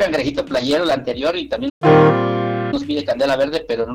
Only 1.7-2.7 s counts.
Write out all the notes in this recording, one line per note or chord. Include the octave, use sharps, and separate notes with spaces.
A#2 D#3 G3 C4 F4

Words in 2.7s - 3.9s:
nos pide candela verde, pero en un